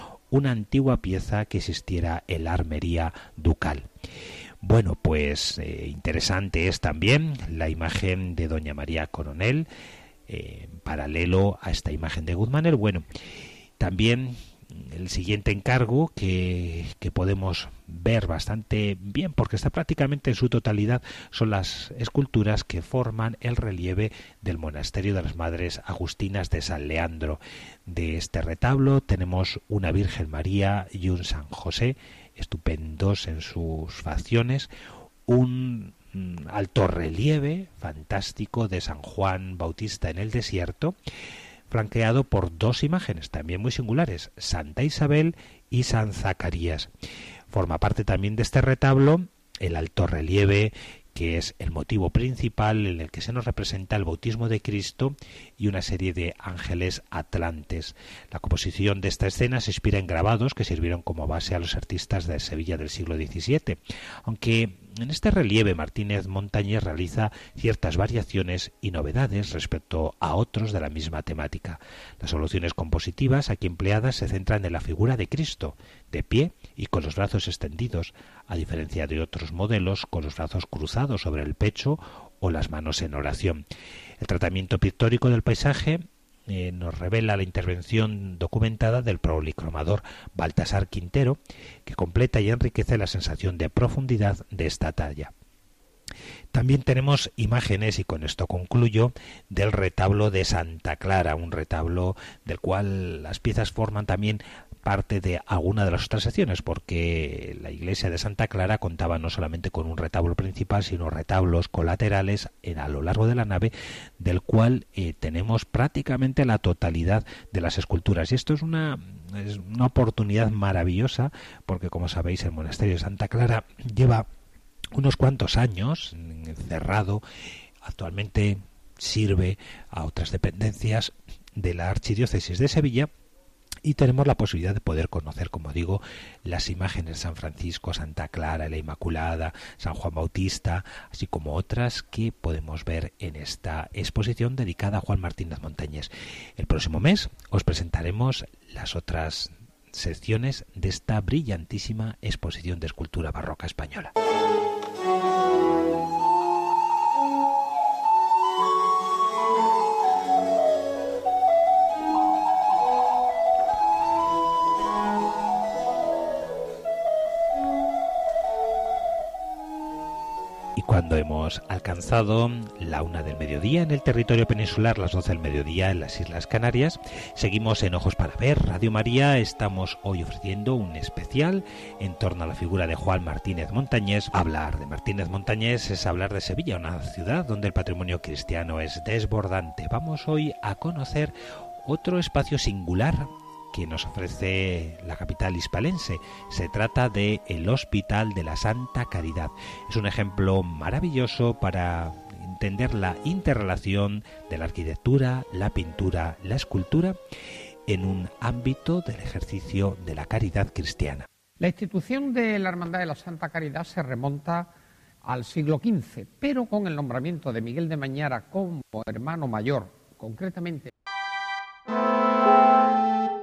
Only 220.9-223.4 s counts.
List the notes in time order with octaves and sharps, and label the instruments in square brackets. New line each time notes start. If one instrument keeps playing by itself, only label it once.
[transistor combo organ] G5 B5 D6
[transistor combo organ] A3 [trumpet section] B3 C4 E4
[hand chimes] G#4 G5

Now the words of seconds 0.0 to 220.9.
una antigua pieza que existiera en la armería ducal. Bueno, pues eh, interesante es también la imagen de Doña María Coronel, eh, paralelo a esta imagen de Guzmán el Bueno. También el siguiente encargo que, podemos ver bastante bien porque está prácticamente en su totalidad son las esculturas que forman el relieve del monasterio de las Madres Agustinas de San Leandro. De este retablo tenemos una Virgen María y un San José estupendos en sus facciones, un alto relieve fantástico de San Juan Bautista en el desierto flanqueado por dos imágenes también muy singulares, Santa Isabel y San Zacarías. Forma parte también de este retablo el alto relieve que es el motivo principal en el que se nos representa el bautismo de Cristo y una serie de ángeles atlantes. La composición de esta escena se inspira en grabados que sirvieron como base a los artistas de Sevilla del siglo XVII, aunque en este relieve Martínez Montañez realiza ciertas variaciones y novedades respecto a otros de la misma temática. Las soluciones compositivas aquí empleadas se centran en la figura de Cristo, de pie y con los brazos extendidos, a diferencia de otros modelos con los brazos cruzados sobre el pecho o las manos en oración. El tratamiento pictórico del paisaje eh, nos revela la intervención documentada del policromador Baltasar Quintero, que completa y enriquece la sensación de profundidad de esta talla. También tenemos imágenes, y con esto concluyo, del retablo de Santa Clara, un retablo del cual las piezas forman también parte de alguna de las otras secciones, porque la iglesia de Santa Clara contaba no solamente con un retablo principal, sino retablos colaterales en, a lo largo de la nave, del cual eh, tenemos prácticamente la totalidad de las esculturas. Y esto es una, es una oportunidad maravillosa, porque como sabéis, el monasterio de Santa Clara lleva unos cuantos años cerrado, actualmente sirve a otras dependencias de la Archidiócesis de Sevilla y tenemos la posibilidad de poder conocer, como digo, las imágenes de San Francisco, Santa Clara, la Inmaculada, San Juan Bautista, así como otras que podemos ver en esta exposición dedicada a Juan Martínez Montañés. El próximo mes os presentaremos las otras secciones de esta brillantísima exposición de escultura barroca española. Cuando hemos alcanzado la una del mediodía en el territorio peninsular, las doce del mediodía en las Islas Canarias. Seguimos en Ojos para Ver, Radio María. Estamos hoy ofreciendo un especial en torno a la figura de Juan Martínez Montañés. Hablar de Martínez Montañés es hablar de Sevilla, una ciudad donde el patrimonio cristiano es desbordante. Vamos hoy a conocer otro espacio singular que nos ofrece la capital hispalense. Se trata de el Hospital de la Santa Caridad. Es un ejemplo maravilloso para entender la interrelación de la arquitectura, la pintura, la escultura en un ámbito del ejercicio de la caridad cristiana. La institución de la Hermandad de la Santa Caridad se remonta al siglo XV, pero con el nombramiento de Miguel de Mañara como hermano mayor, concretamente